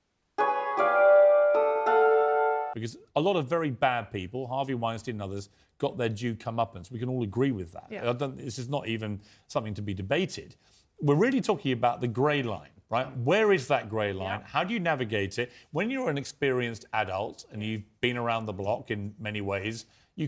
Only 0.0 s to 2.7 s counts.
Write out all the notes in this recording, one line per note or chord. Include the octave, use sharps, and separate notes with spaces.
G#4 B4 C#5
G4 D5 F5
A4 D#6
A4 F5 F#5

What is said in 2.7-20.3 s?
Because a lot of very bad people, Harvey Weinstein and others, got their due comeuppance. We can all agree with that. Yeah. I don't, this is not even something to be debated. We're really talking about the grey line, right? Where is that grey line? Yeah. How do you navigate it? When you're an experienced adult and you've been around the block in many ways, you